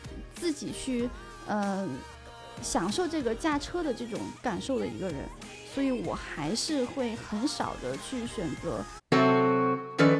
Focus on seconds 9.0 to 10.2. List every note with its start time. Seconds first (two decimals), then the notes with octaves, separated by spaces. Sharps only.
9.12 C3 F#3 C4 F#4 A4 A5
9.98 D#3 F3 C#4 A4 B4 D5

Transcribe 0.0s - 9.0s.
自己去呃享受这个驾车的这种感受的一个人，所以我还是会很少的去选择